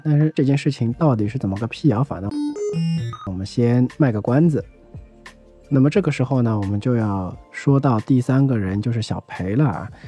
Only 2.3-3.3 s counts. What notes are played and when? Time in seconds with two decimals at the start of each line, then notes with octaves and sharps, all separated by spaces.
2.31 D4
2.56 G#4
2.73 E3
2.98 A#2
3.13 D#6